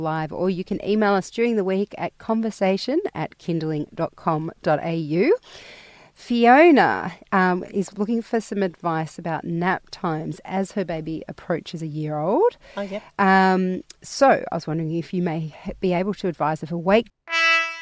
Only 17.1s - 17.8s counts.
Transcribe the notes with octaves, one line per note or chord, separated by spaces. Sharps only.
E4